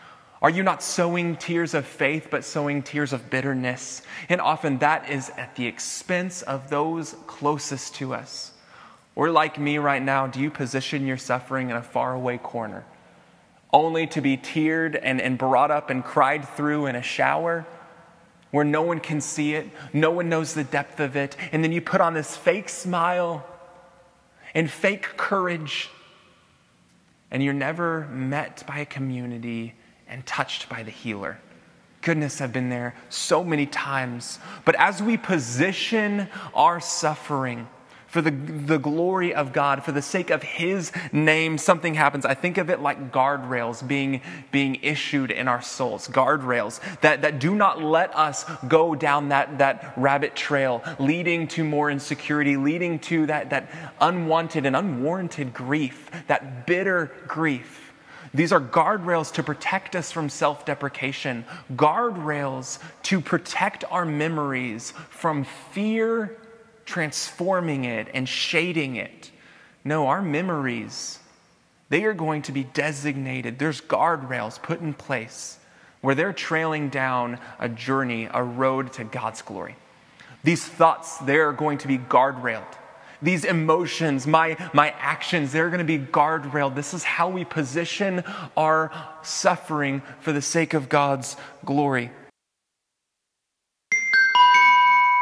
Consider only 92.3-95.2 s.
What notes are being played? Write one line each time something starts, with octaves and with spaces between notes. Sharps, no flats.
C7
G6
B5
C#7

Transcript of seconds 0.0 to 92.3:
Are you not sowing tears of faith, but sowing tears of bitterness? And often that is at the expense of those closest to us. Or, like me right now, do you position your suffering in a faraway corner, only to be teared and, and brought up and cried through in a shower? Where no one can see it, no one knows the depth of it, and then you put on this fake smile and fake courage, and you're never met by a community and touched by the healer. Goodness, I've been there so many times. But as we position our suffering, for the, the glory of God, for the sake of His name, something happens. I think of it like guardrails being, being issued in our souls, guardrails that, that do not let us go down that, that rabbit trail, leading to more insecurity, leading to that, that unwanted and unwarranted grief, that bitter grief. These are guardrails to protect us from self deprecation, guardrails to protect our memories from fear transforming it and shading it. No, our memories, they are going to be designated. There's guardrails put in place where they're trailing down a journey, a road to God's glory. These thoughts, they're going to be guardrailed. These emotions, my, my actions, they're going to be guardrailed. This is how we position our suffering for the sake of God's glory.